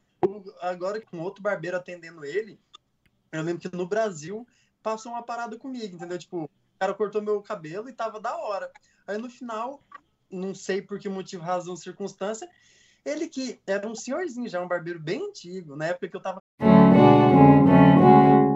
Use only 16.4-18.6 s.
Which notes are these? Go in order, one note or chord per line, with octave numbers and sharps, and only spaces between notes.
D2 D3 F#3 A3 C#4
B2 G#3 D4 F#4
F2 D3 G#3 C#4
F2 D3 F#3 A3 C#4
D2 C#3 G#3 C#4 F#4